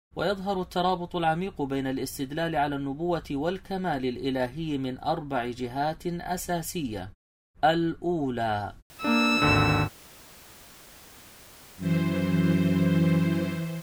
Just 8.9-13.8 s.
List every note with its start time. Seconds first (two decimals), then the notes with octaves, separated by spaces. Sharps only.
9.04 A#3 D4 E6
9.42 G#1 D#2 D3
11.80 F#2 E3 C5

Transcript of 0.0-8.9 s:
ويظهر الترابط العميق بين الاستدلال على النبوة والكمال الإلهي من أربع جهات أساسية. الأولى